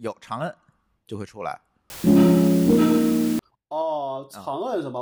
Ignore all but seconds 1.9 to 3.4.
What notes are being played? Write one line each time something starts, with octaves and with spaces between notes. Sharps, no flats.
F3 G#3 C#4
A#3 D#4 A#4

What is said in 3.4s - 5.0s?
哦，长摁是吗？